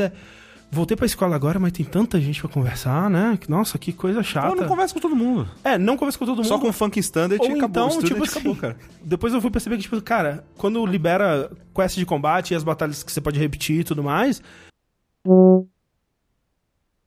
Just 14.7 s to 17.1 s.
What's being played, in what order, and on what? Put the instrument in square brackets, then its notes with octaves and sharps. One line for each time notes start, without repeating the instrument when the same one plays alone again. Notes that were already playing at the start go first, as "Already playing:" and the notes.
[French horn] F#3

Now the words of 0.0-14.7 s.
é... Voltei pra escola agora, mas tem tanta gente pra conversar, né? Nossa, que coisa chata. Então não conversa com todo mundo. É, não conversa com todo mundo. Só com funk standard Ou e acabou. então, tipo assim, acabou, cara. depois eu fui perceber que, tipo, cara, quando libera quest de combate e as batalhas que você pode repetir e tudo mais,